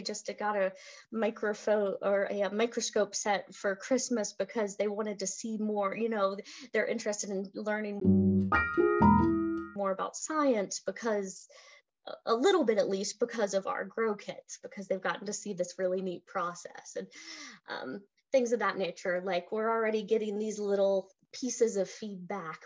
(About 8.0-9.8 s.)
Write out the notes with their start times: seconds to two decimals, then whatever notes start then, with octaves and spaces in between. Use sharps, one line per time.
8.01 G2 F#3
8.52 D#6 F6 A#6 D7
8.77 F4 G#4
9.00 E1 G#2 A#3 A#5 B5
9.20 E4